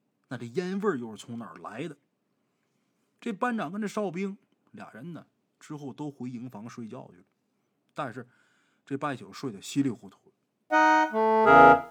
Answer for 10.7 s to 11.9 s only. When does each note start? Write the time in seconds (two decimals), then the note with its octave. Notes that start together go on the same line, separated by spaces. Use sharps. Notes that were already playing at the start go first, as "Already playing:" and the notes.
10.72 D#4 D#5 F#5
11.12 A3
11.46 E2 C#3 G#4 A#4 E5